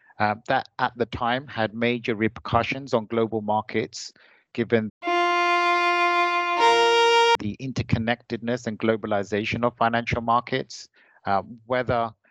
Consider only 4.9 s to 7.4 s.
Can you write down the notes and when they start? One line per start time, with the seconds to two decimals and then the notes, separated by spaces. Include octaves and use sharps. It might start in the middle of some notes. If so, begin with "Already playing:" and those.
5.05 F4
6.58 A#4